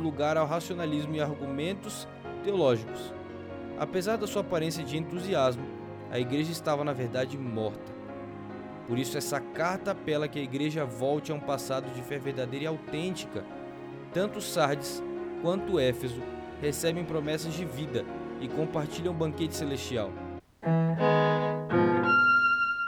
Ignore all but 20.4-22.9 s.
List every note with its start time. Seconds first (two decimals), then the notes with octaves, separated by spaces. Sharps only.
20.63 E3
20.98 D#3 G#3 B3
21.70 G#2 B2 F3
22.05 F6